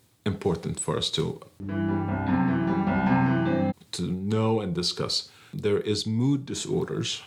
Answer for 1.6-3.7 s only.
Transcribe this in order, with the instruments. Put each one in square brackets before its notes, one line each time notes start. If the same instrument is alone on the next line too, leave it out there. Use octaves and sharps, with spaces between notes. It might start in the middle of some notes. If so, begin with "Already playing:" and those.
Already playing: [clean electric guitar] G2
[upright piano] E3
G3
C2
[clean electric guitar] F#2 [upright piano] C3
[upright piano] E3
G3
C2
C3
E3
[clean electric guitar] G2 [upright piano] C4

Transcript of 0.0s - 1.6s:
important for us to